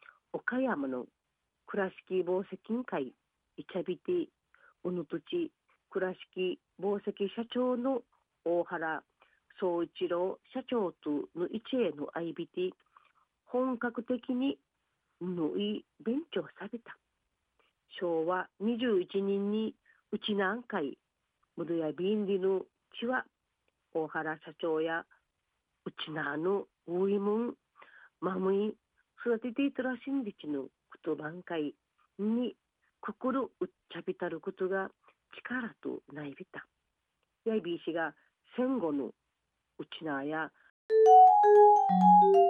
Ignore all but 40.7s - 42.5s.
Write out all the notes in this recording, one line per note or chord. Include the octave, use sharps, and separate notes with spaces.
A4
F#5
G#5
G#4
G#5
G5
F#3
G#5
G4
F5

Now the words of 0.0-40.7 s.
岡山の倉敷紡績会イチャビティうぬとち倉敷紡績社長の大原総一郎社長との一への相びて本格的にのい勉強された 昭和21年に うち南海ムルヤビンリの地は大原社長やうちなのおいもんまむい育てていたらしいんでちのことばんかいに心うっちゃびたることが力とないびた。やいびいしが戦後のうちなや